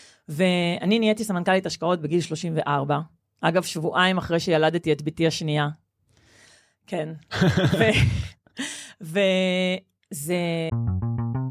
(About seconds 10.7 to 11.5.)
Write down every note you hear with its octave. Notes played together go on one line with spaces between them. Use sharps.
A#2
F#2
A#2
A#2
C3